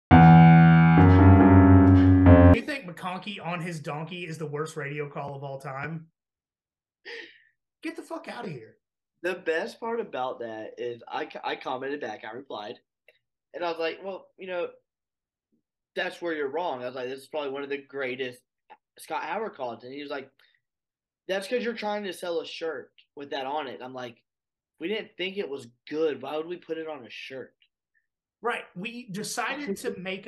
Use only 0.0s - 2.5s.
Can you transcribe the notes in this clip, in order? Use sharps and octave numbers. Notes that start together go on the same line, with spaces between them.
E2
F#2
G2
F#2
F2